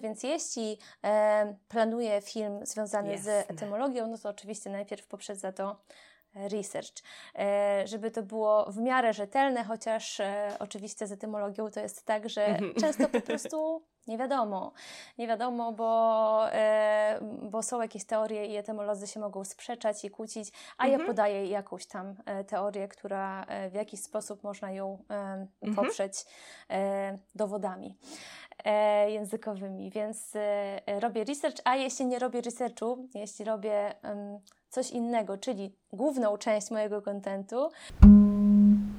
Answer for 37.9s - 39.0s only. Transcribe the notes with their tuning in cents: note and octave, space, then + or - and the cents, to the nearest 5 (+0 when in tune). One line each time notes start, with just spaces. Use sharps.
G#3 -20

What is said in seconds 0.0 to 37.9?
Więc jeśli e, planuję film związany Jasne. z etymologią, no to oczywiście najpierw poprzedza to research, żeby to było w miarę rzetelne, chociaż oczywiście z etymologią to jest tak, że mhm. często po prostu nie wiadomo. Nie wiadomo, bo, e, bo są jakieś teorie i etymolodzy się mogą sprzeczać i kłócić, a mhm. ja podaję jakąś tam e, teorię, która e, w jakiś sposób można ją e, mhm. poprzeć e, dowodami e, językowymi. Więc robię research, a jeśli nie robię researchu, jeśli robię coś innego, czyli główną część mojego kontentu,